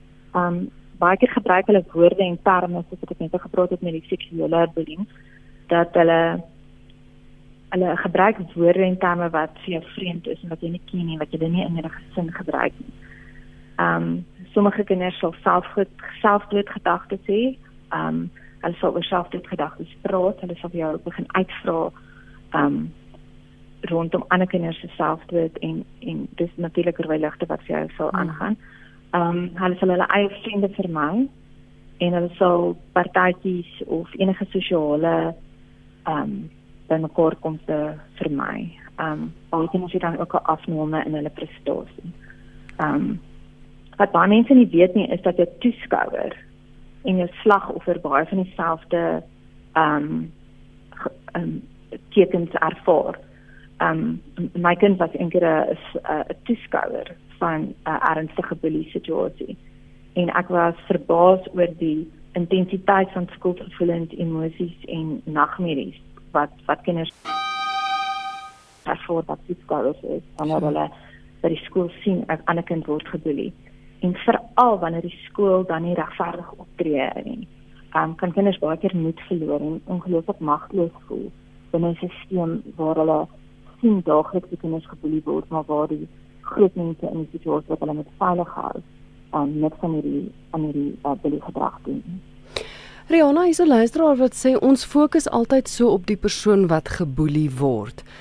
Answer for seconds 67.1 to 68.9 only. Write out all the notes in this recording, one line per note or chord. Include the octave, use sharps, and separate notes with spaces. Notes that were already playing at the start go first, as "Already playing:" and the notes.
G5 D#6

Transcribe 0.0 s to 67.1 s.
um baie keer gebruik hulle woorde en terme soos ek net gepraat het met die seksuele bullying dat hulle hulle gebruik woorde en terme wat vir jou vreemd is en wat jy nie ken nie, wat jy nie in jou gesin gebruik nie. Ehm um, sommige kinders sal selfgoed selfdood gedagtes hê. Ehm um, hulle sal oor selfdood gedagtes praat, hulle sal jou begin uitvra ehm um, rondom ander kinders se selfdood en en dis natuurlik verwyligte wat vir jou sal hmm. aangaan. Ehm um, hulle sal hulle eie vriende vermy en hulle sal partytjies of enige sosiale ehm um, by mekaar kom te vermy. Um baie kinders het dan ook 'n afname in hulle prestasie. Um wat baie mense nie weet nie is dat jou toeskouer en jou slagoffer baie van dieselfde um um tekens ervaar. Um my kind was eintlik 'n toeskouer van 'n ernstige bully situasie. En ek was verbaas oor die intensiteit van skuldgevoelens, emosies en nagmerries wat wat kinders